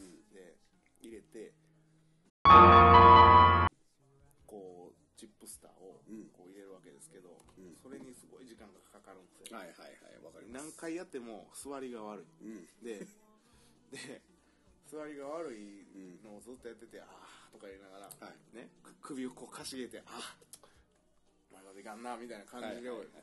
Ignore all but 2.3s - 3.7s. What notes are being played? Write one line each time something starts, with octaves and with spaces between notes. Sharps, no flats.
C#6
F2 F3 A#3 D#6
C#6
B5
B5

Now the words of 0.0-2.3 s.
で入れて